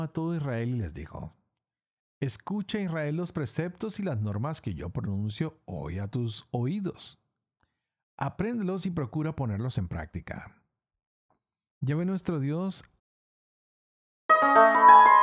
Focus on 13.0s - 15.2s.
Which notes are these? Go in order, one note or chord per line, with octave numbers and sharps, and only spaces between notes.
D#5
C#4
A3
B5
G#5
C6